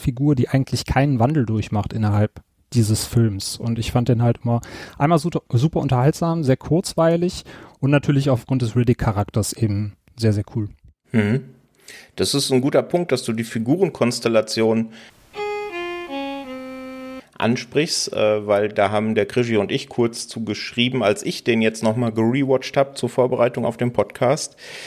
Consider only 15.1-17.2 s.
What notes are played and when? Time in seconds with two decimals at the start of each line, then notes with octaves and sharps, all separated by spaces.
15.34 G#4
15.72 F4
16.09 C#4
16.46 C4